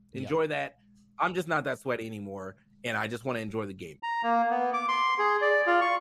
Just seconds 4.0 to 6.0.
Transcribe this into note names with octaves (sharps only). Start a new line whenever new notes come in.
A#5
A#3
B3
D6
C6
G#4
D5
F4
C#6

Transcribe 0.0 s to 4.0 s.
Yeah. Enjoy that. I'm just not that sweaty anymore, and I just want to enjoy the game.